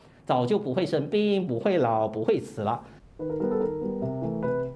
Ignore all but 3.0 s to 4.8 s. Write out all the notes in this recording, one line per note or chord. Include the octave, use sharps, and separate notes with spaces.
D#3 B4
A#4
G3 B3 A#4
A4
D#3 A#4
G3 B3
C3
E3 A3
C3 B4